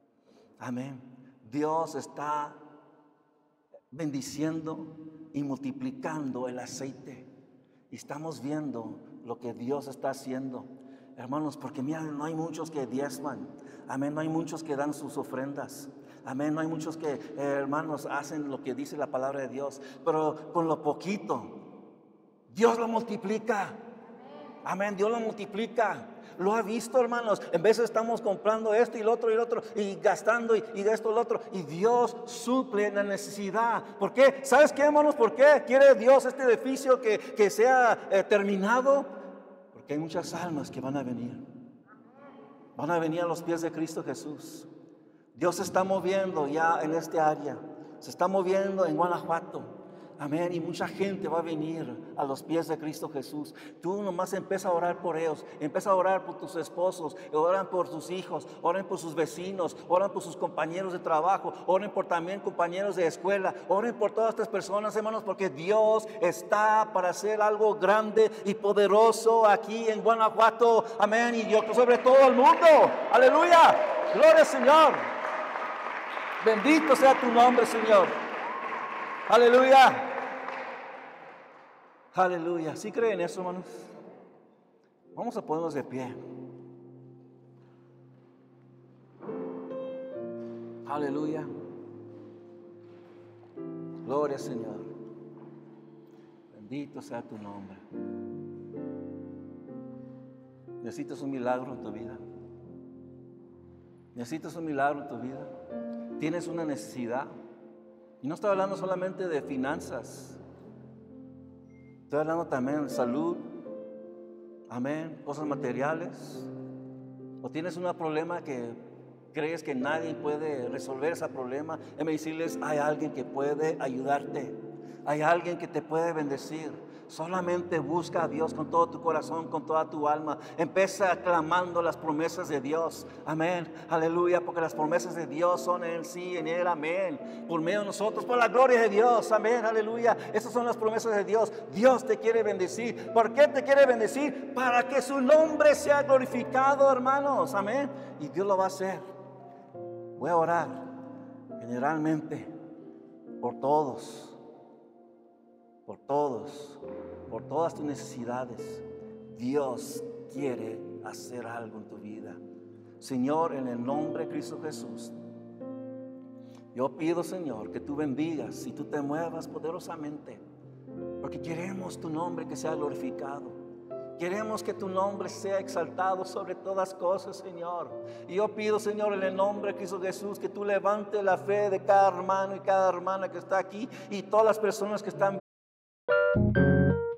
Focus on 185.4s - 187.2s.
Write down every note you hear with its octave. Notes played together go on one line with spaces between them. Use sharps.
B4 D5 F6
G#1 F2 A#2 G#3
F2 C#3 F#3 G6
A#4